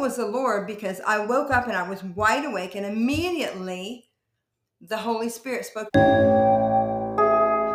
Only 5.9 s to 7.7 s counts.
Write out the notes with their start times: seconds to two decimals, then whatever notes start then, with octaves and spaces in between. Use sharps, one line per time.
5.94 A1 C#5 G5
7.18 G#4 E5